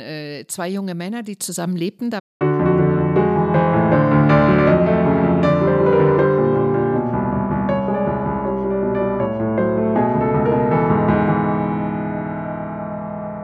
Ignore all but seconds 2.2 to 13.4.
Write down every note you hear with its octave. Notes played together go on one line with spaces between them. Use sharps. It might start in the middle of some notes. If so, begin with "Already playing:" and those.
D3 F#4
F2
F#4
D3
F2
G#3 F#4
E3
E3 C5
A2
D3 C5
D2
D2 D5
F#3
D5
F2 D#5
A3
C#3
F2
D3 D5
G3
C5
G3
B4
A#4
D3
G3 C5
A#2
A#2
A#2
B2
C2
C2
C2
C2 C#5
G#3
D5
C2
D5
C2
G3 C#5
G3
D5
B2
D5
G3
A2 C#5
A2
F#3 C5
A3
B2 G#4
C#2
A4
C#2
A#4
B2
E3 A4
G#2
G#2
E3